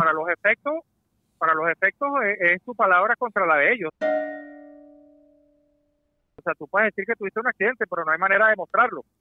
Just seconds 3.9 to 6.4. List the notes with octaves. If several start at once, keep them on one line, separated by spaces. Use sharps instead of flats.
D4 D#5 F5 F#5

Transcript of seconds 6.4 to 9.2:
O sea, tú puedes decir que tuviste un accidente, pero no hay manera de demostrarlo.